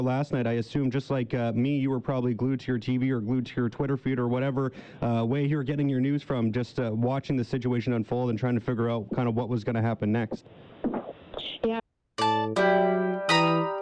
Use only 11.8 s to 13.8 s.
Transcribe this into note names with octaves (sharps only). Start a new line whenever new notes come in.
A2 D5 A5
F#3 G3 E4 G5
E3 A#5 B5 D#6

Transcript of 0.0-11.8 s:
last night? I assume, just like uh, me, you were probably glued to your TV or glued to your Twitter feed or whatever uh, way you're getting your news from, just uh, watching the situation unfold and trying to figure out kind of what was going to happen next. Yeah,